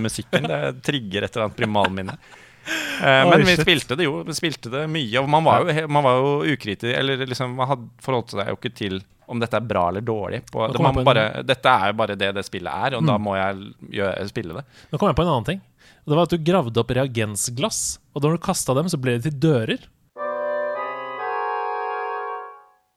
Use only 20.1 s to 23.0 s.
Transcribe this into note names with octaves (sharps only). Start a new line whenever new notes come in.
B2 B3 C5 D5
C3 C#4 G#4 C#5 B5 D#6
F#4 G#4 A#4 C5 C#5 G#5